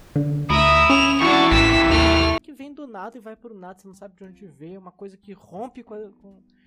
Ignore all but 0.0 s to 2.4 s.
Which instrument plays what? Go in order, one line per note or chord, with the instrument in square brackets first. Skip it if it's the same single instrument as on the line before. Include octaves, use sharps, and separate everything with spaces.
[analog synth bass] D3
[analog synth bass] D2 [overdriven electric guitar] E4 [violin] E5 A#5 [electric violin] D#6
[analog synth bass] C#4 [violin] F7
[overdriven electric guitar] E2 F#4 [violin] D4 C#6 [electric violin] E4
[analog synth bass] A1 [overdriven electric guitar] C3 E3 [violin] B6 E7
[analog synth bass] D#2 [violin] A3 F6